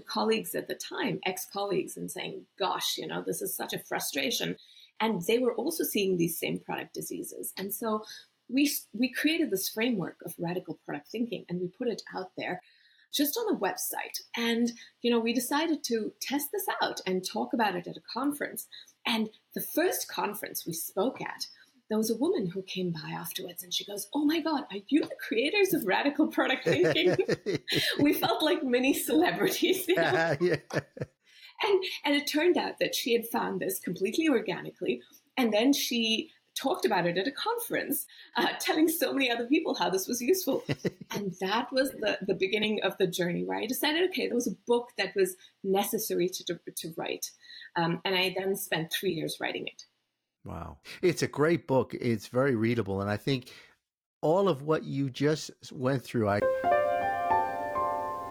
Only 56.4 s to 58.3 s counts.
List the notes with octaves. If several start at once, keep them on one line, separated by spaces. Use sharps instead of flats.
C5
F5
D5
G5
A5
C6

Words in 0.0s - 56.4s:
colleagues at the time, ex colleagues, and saying, gosh, you know, this is such a frustration. And they were also seeing these same product diseases. And so we, we created this framework of radical product thinking and we put it out there just on the website. And, you know, we decided to test this out and talk about it at a conference. And the first conference we spoke at, there was a woman who came by afterwards and she goes, Oh my God, are you the creators of radical product thinking? we felt like mini celebrities. You know? yeah. And, and it turned out that she had found this completely organically. And then she talked about it at a conference, uh, telling so many other people how this was useful. and that was the, the beginning of the journey where I decided, okay, there was a book that was necessary to, to write. Um, and I then spent three years writing it. Wow. It's a great book. It's very readable. And I think all of what you just went through, I